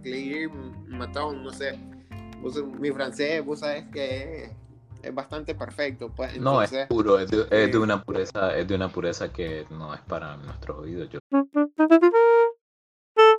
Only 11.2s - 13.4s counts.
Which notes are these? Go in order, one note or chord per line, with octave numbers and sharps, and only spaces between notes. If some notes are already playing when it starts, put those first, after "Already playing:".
C#4
D4
D#4
E4
F4
A#4
A4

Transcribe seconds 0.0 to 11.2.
Claire Maton, no sé. mi francés, vos sabes que es, bastante perfecto, pues. no, es puro, es de, es de, una pureza, es de una pureza que no es para nuestros oídos, yo